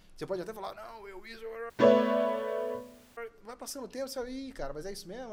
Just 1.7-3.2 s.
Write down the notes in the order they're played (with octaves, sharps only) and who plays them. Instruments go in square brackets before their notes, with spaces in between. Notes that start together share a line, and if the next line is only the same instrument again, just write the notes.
[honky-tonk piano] A3 B3 B4 C#5 D5 E5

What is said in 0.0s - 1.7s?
Você pode até falar, não, eu isso,